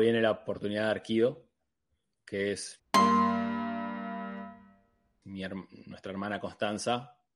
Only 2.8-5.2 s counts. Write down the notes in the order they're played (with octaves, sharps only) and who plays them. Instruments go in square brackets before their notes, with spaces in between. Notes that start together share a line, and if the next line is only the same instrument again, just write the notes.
[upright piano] G2 A#3 [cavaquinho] C6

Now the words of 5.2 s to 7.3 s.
mi nuestra hermana Constanza,